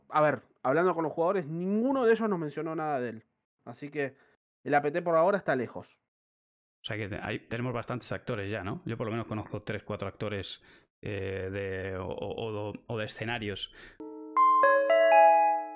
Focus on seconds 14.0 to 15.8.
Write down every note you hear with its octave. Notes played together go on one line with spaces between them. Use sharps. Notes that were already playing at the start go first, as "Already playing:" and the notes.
Already playing: D#4 A4
C6
C#5
E5
G#5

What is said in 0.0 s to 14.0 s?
A ver, hablando con los jugadores, ninguno de ellos nos mencionó nada de él. Así que el APT por ahora está lejos. O sea que ahí tenemos bastantes actores ya, ¿no? Yo por lo menos conozco tres, cuatro actores eh, de, o, o- o de escenarios